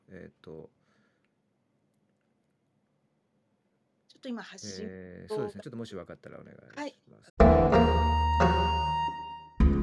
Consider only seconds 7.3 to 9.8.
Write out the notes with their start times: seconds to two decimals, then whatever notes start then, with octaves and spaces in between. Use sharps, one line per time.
7.40 D#2 D3 E3 A3 A#3 C4
7.72 G#2 F3 A#3 A#5
8.40 F3 F#3 F#4
9.60 C#2